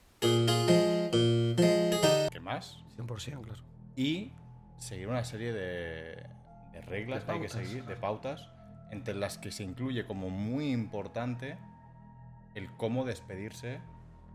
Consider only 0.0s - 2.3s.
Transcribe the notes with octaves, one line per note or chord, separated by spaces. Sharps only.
A#2 G#4
F4 G#4
F3 G#3
A#2
F3 G#3
G#4
D3 D#4 G4